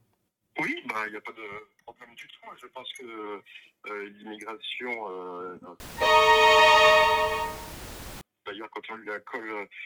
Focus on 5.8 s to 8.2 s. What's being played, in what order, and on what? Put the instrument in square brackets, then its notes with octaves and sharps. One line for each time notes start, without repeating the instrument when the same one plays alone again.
[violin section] A4 D#5 A#5 C#6